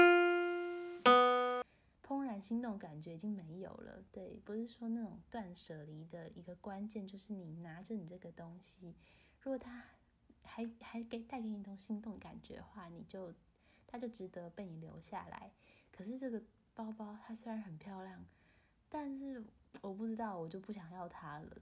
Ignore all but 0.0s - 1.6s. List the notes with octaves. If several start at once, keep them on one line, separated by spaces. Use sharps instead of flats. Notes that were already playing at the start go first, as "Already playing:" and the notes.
Already playing: F4
B3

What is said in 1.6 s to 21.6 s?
怦然心动感觉已经没有了。对，不是说那种断舍离的一个关键就是你拿着你这个东西，如果它还还给带给你一种心动感觉的话，你就。它就值得被你留下来。可是这个包包它虽然很漂亮，但是我不知道，我就不想要它了。